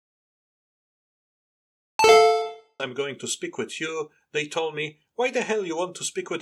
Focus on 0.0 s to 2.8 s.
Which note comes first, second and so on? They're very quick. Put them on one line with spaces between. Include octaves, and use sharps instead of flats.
A5 A4 F5